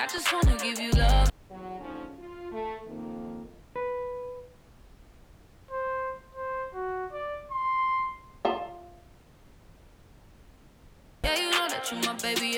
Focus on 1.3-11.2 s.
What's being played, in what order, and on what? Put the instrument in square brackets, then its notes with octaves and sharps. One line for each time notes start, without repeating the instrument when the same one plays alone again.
[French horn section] E2 F#3
D#2 G#2 D3 F3 C#4
F4
A3
F2 D#3 A#3
[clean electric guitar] B4
[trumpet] C5
C5
F#4
D5
C6
[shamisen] F4 E5